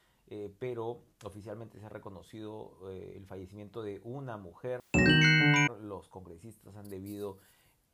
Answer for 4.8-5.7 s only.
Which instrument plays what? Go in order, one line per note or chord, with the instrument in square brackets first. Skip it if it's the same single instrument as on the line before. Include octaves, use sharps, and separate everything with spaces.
[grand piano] E1 B1 [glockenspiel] A#6 E7
[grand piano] D#3 [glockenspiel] G6 F#7
[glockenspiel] F#6 C7 C#7
[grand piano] D3
[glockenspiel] B5 D7